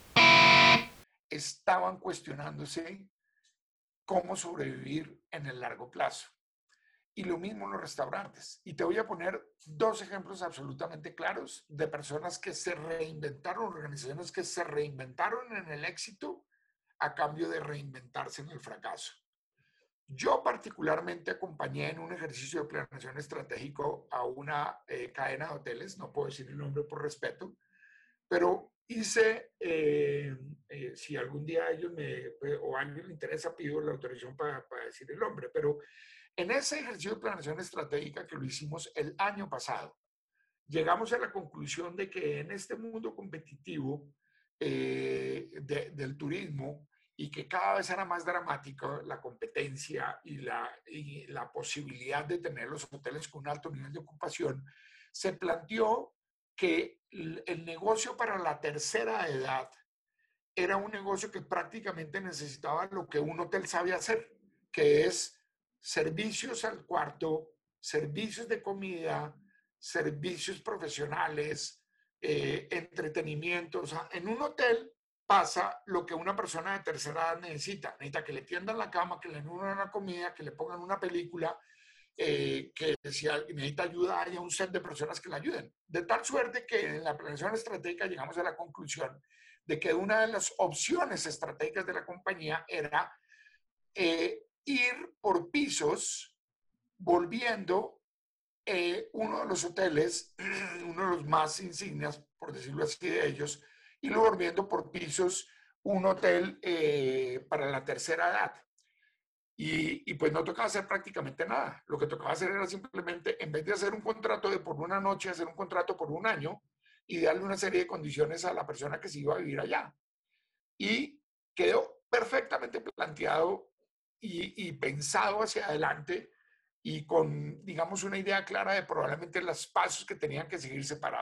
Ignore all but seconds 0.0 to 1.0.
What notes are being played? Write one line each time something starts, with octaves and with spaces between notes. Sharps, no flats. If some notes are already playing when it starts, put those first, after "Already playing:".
A#3 E4